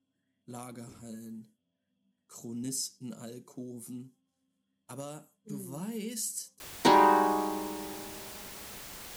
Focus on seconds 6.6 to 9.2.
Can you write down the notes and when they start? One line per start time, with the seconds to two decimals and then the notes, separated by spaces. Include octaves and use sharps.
6.85 G3 G#3 D#4 F#4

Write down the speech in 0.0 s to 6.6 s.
Lagerhallen, Chronistenalkoven. Aber du Mhm. weißt,